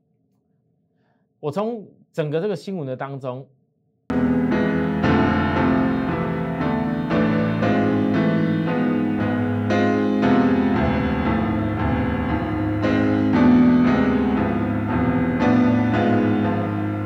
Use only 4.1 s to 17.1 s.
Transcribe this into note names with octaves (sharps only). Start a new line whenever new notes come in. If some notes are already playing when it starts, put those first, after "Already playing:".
Already playing: E1 E2 C3 G#3 B3
F2 E3 G#3
F1 F2 D3 F3 A3
C2 C3 F3 A3
F2 C3 E3 A3 E4
E2 D3 A3 D4
A1 A2 E3 A3 D4
G#2 G#3 C4 F4
G#2 E3 A3
G#2 F3 G#3 B3
G#1 G#2 G#3 B3
G#2 G#3 C4 F4
F2 C3 G#3 B3 F4
E1 D2 C3
G#1 G#2 F3 A3 E4
E1 D2 C3
G#1 G#2 F3
G#1 G#2 G#3 C4
E2 B2 A3 D4
D2 C3 G#3 B3
G#1 G#2 F3 B3 E4
E1 E2 C3 F3
A2 F3 B3 D4
G#1 G#2 G#3 B3 F4
G#1 G#2 F3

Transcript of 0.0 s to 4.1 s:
我从整个这个新闻的当中，